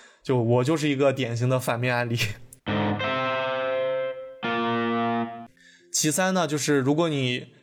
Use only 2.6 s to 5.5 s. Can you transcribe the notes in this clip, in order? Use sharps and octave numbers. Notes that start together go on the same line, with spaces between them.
G#2 D3
C5 E5
A#3 F4